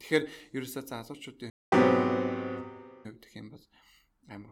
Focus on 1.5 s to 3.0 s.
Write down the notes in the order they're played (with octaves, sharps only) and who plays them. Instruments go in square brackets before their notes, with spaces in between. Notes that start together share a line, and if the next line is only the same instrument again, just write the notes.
[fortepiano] G#2 B2 F#3 B3 C4 G4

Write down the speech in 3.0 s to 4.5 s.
хувьд гэх юм бол амар